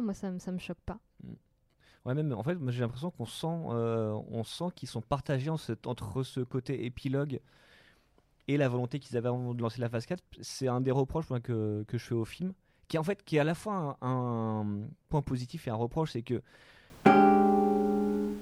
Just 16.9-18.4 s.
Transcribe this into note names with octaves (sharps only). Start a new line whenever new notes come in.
G#3 C#4 D4 G4